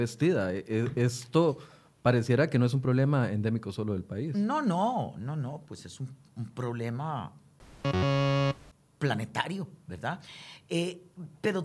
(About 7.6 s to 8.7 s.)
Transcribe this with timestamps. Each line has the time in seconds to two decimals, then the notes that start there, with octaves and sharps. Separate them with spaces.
7.85 C#3
7.93 F#2
8.02 C#3